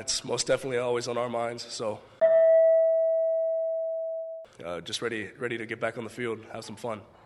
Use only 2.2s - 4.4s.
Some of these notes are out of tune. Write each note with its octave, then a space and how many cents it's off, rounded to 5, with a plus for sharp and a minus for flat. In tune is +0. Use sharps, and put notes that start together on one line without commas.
E5 -20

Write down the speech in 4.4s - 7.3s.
uh, just ready ready to get back on the field, have some fun.